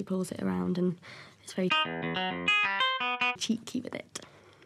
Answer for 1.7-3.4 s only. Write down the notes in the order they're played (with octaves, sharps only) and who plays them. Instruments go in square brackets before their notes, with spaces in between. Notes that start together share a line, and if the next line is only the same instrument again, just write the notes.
[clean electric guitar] D#4
E2
E2
F#3
F2
G#4
G3
C5
B3
B3